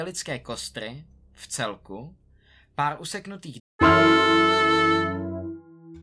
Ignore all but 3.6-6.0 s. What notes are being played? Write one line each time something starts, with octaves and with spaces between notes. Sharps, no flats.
F#2 E3 E4 A4 C6 F6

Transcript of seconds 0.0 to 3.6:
lidské kostry, v celku, pár useknutých